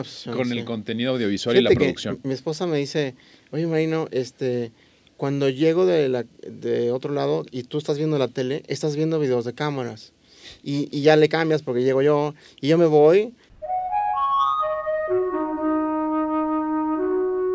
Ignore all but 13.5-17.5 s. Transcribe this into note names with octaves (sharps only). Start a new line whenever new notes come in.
D#5
F#5
G#5
C#6
D#6
D#5
D#5
F#4
D#4
D#4
F#4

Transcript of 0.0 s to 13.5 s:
con el contenido audiovisual y la producción mi esposa me dice oye Marino este cuando llego de la de otro lado y tú estás viendo la tele estás viendo videos de cámaras y, y ya le cambias porque llego yo y yo me voy